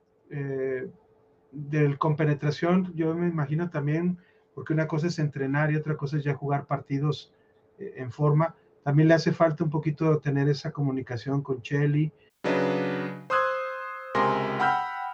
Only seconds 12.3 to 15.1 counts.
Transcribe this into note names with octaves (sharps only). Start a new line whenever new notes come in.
C#3 F#3 D4 B4 D#5
C5 C6 D#6 E6 F#6 G#6
C#2 C3 A#4 G#5 C6 A#6
F#5 G5 B5 E6 F6 G6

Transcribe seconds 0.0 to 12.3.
eh, del compenetración, yo me imagino también, porque una cosa es entrenar y otra cosa es ya jugar partidos en forma, también le hace falta un poquito tener esa comunicación con Chelly,